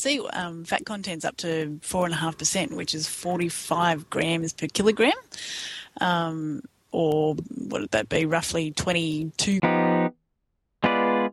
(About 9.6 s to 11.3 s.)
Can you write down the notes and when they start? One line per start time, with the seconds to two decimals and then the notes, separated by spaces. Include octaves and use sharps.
9.63 F3 B3 D#4 G4
10.84 G#3 B3 F4 B4 D5